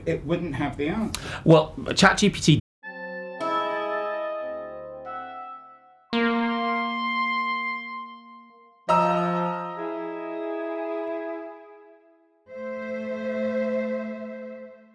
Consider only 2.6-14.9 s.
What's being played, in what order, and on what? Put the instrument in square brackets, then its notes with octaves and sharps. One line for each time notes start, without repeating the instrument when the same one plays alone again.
[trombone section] F#3 C4 [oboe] A5
[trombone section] C2 G#3 G#4 [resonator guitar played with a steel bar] E4 [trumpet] D#5
[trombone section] D2 C4
[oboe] E5 [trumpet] F#5
[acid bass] A#3 [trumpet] C6
[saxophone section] F3 [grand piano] D#5 A#5 E6
[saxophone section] E4 G#4
[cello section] A3 C5 E5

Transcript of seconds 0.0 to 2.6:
it wouldn't have the answer. Well, ChatGPT